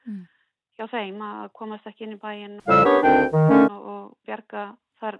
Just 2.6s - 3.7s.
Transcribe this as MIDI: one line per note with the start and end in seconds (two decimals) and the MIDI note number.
2.67 2.82 41
2.67 2.82 45
2.67 2.82 49
2.67 2.82 55
2.67 2.82 77
2.67 2.82 88
2.84 2.97 59
2.84 2.97 61
2.84 2.97 62
2.84 2.97 67
2.84 2.97 70
2.84 2.97 73
3.03 3.24 38
3.03 3.24 51
3.03 3.24 60
3.03 3.24 62
3.03 3.24 79
3.33 3.46 51
3.49 3.64 50
3.49 3.64 51
3.49 3.64 57
3.49 3.64 61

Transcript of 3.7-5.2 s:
og, og bjarga þar